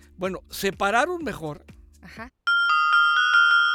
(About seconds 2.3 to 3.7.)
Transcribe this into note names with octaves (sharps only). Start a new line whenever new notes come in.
F6
D#6
F6
F#6
F6
F6